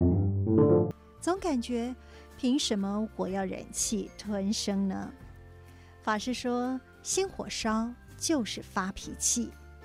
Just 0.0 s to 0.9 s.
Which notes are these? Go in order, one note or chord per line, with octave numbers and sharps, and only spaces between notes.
F2
G2
A2
D3
F3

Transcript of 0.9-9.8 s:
总感觉凭什么我要忍气吞声呢？法师说，心火烧就是发脾气，